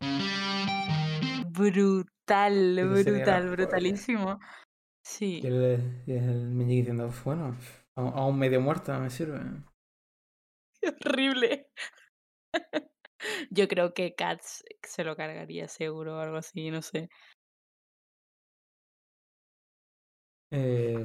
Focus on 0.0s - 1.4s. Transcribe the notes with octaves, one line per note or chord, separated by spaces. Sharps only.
C#3
G3
G5
D#3
C4